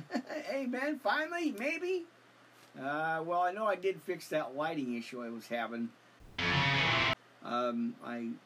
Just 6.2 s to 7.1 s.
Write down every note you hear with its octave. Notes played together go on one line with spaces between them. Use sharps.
F2
C#3
E3 C#4
A#2 E3
E2 C4